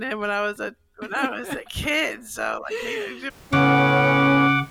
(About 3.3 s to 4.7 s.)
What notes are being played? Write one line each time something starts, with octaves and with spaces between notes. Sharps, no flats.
A2 C#3 B3 C#4 F#5 D6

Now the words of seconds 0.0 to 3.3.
him when I was a when I was a kid, so like he